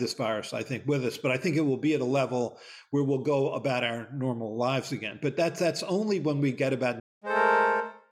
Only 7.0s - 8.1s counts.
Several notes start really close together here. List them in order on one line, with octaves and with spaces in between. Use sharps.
G#3 C5 A4 A3 A#4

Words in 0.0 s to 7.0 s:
this virus, I think, with us, but I think it will be at a level where we'll go about our normal lives again. But that's that's only when we get about